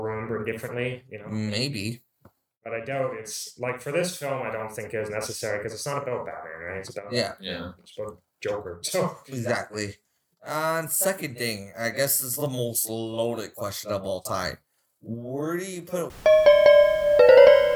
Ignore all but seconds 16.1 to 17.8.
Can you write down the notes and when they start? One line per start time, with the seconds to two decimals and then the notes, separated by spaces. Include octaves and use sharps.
16.26 D#5
16.46 D5
16.66 D5
17.19 B4
17.29 C5
17.37 C#5
17.47 D5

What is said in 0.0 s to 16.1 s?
remember it differently. You know. Maybe. But I doubt it's like for this film. I don't think is necessary because it's not about Batman, right? It's about Yeah. Yeah. it's about Joker. So Exactly. Uh, and second thing, I guess this is the most loaded question of all time. Where do you put